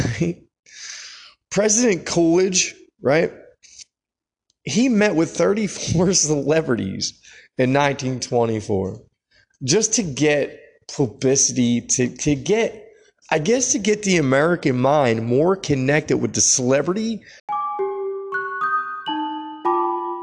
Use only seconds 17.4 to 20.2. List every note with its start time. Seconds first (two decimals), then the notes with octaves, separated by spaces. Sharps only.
17.49 G#5 D6
17.79 G4
18.32 C#6 F#6
18.61 D#6 G6
19.06 D#4 A5 F#7
19.65 F4 G5 A5 B5 D6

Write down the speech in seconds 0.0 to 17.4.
right? President Coolidge, right? He met with 34 celebrities in 1924 just to get publicity, to, to get, I guess, to get the American mind more connected with the celebrity